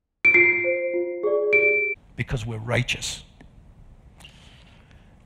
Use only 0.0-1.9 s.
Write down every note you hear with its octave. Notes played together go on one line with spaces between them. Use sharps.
D7
F4 C7
C5
F4
G#4 D5
G4 D7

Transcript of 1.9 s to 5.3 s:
because we're righteous.